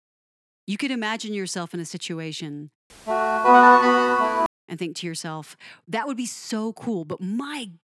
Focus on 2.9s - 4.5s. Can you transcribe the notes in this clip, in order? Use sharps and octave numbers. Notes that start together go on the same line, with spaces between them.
A3 F#4
B3 F#4 B4
F#5
A5
C#6
B3 F#4 B5
A3 E4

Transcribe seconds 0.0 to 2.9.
You could imagine yourself in a situation